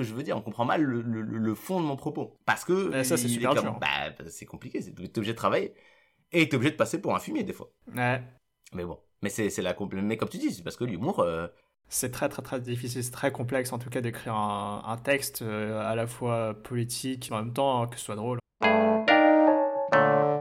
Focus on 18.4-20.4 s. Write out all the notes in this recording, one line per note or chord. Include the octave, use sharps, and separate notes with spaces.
G2 A3 G#4
D4 D#4 A#4 D5 F5 G5
C#5 G#5 A5
A#2 D3 A3 C#5